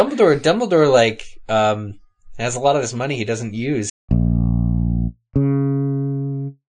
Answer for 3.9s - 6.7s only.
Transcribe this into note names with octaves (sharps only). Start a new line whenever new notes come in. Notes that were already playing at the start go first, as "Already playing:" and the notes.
A#1
C#3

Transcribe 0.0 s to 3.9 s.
well, that? Dumbledore, Dumbledore, like, um, has a lot of this money he doesn't use.